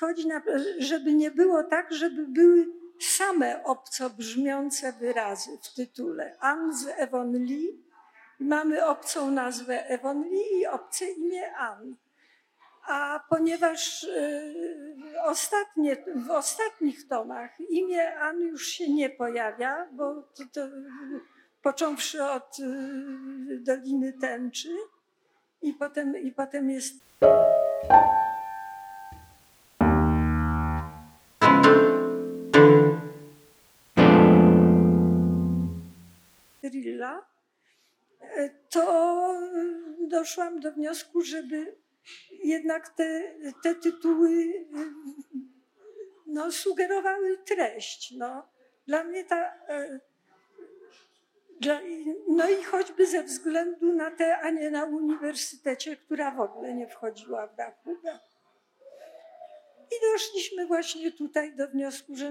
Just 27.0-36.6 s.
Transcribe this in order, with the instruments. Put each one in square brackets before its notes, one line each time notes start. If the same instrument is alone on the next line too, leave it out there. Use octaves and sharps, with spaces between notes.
[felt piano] G#4 C#5 D#5 E5
G5 A5
D#2
[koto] C#3 F3 G#3 B3 E4
A3 C4 D4
D3 E3 F3 D4
[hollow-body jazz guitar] F2 F3 G#3 A3 B3 D4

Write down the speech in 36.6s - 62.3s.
Rilla, y, to doszłam do wniosku, żeby jednak te, te tytuły no, sugerowały treść. No. Dla mnie ta. E, no i choćby ze względu na tę Anię na uniwersytecie, która w ogóle nie wchodziła w rachubę. I doszliśmy właśnie tutaj do wniosku, że